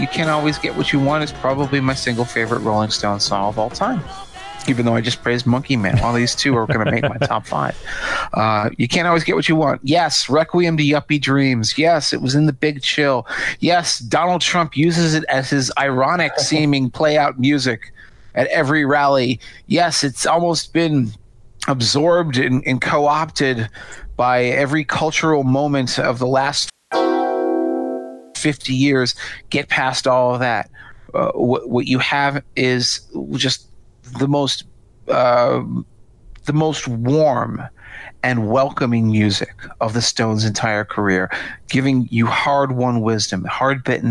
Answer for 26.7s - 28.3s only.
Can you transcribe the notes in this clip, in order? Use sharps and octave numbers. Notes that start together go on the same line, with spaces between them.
C4 E4 F#4 A#4 E5 G5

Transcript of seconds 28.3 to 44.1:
50 years get past all of that uh, what, what you have is just the most uh, the most warm and welcoming music of the Stones' entire career, giving you hard-won wisdom, hard-bitten